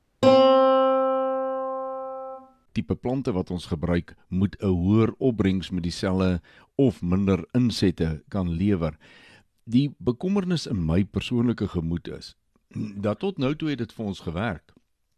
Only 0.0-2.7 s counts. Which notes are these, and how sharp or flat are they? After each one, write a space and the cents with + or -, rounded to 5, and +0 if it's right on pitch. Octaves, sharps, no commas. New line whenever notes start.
C4 +15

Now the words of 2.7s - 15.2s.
tipe plante wat ons gebruik moet 'n hoër opbrengs met dieselfde of minder insette kan lewer die bekommernis in my persoonlike gemoed is dat tot nou toe het dit vir ons gewerk